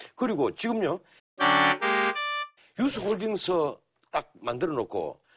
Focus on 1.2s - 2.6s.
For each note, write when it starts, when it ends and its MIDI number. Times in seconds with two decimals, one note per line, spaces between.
1.40 1.71 50
1.40 1.71 54
1.40 1.71 61
1.40 1.71 74
1.40 1.71 79
1.81 2.10 56
1.81 2.10 58
1.81 2.10 67
2.15 2.42 74